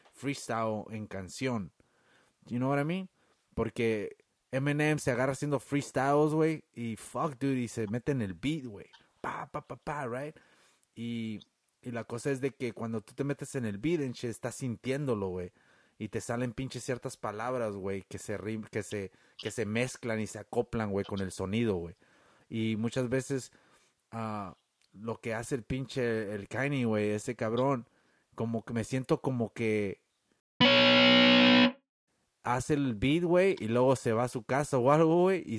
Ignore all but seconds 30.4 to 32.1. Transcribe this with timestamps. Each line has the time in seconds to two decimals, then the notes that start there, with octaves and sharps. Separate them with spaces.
30.61 B3 C#5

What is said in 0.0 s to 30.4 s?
freestyle en canción. You know what I mean? Porque Eminem se agarra haciendo freestyles, güey, y fuck dude, y se mete en el beat, güey. Pa, pa, pa, pa, right? Y y la cosa es de que cuando tú te metes en el beat, estás sintiéndolo, güey. Y te salen pinches ciertas palabras, güey, que se, que, se, que se mezclan y se acoplan, güey, con el sonido, güey. Y muchas veces uh, lo que hace el pinche, el Kanye, güey, ese cabrón, como que me siento como que